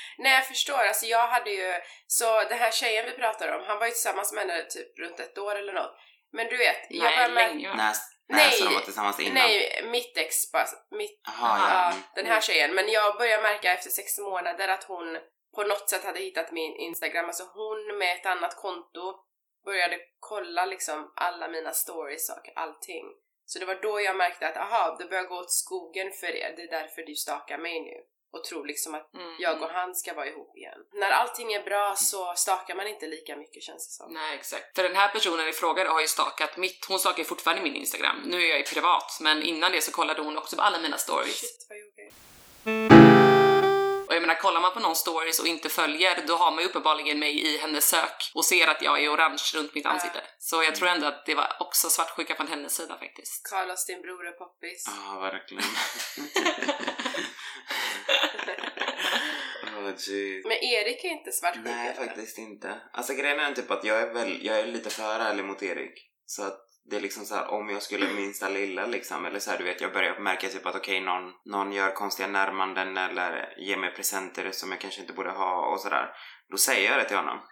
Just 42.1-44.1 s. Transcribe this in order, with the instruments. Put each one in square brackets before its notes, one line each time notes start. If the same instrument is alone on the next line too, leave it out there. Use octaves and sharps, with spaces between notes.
[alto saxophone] A3
[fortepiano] A2 C#3 E3 [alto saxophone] G4
[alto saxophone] G4